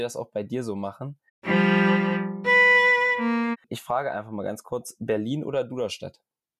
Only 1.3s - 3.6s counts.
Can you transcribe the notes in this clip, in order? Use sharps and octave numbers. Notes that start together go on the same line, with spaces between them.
F3 G3
B4
A#3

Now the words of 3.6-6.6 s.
Ich frage einfach mal ganz kurz, Berlin oder Duderstadt?